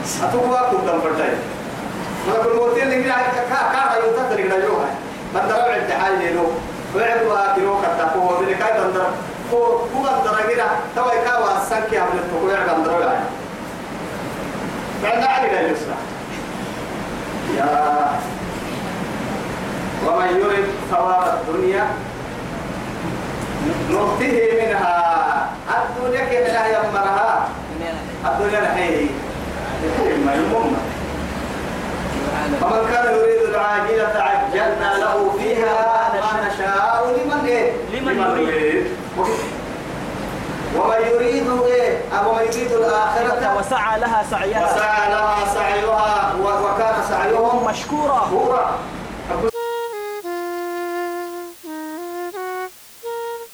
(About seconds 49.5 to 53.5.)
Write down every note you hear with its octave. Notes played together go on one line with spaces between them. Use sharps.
A#4
A#4
G#4
F4
F4
D#4
F4
G#4
F#4
A#4
A#4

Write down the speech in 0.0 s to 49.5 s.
أتوقعكم دم فرداي. ملك الموت اللي كده كا كا يوتا تري كده يوها بندلوا عند حاجة له ويعقبا كيلو كتا هو من كاي بندر هو هو بندر كده توا كاوا سانكي عمل التقوى يعقب بندروا يعني بعد علي لا يسمع يا ومن يرد ثواب الدنيا. نؤتيه منها. الدنيا كده يمرها الدنيا نحيه ما يمم. فمن كان يريد العاجلة عجلنا له فيها ما نشاء. لمن إيه؟ لمن يريد. ومن يريد إيه؟ أو من يريد الآخرة. وسعى لها سعيها. وسعى لها سعيها. وكان سعيهم مشكورا. مشكورا.